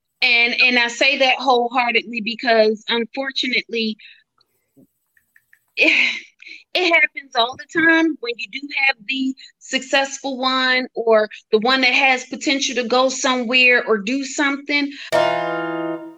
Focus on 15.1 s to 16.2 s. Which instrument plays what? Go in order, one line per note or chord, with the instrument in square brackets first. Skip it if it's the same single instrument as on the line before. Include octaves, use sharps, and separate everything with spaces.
[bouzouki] E3 D#4 F4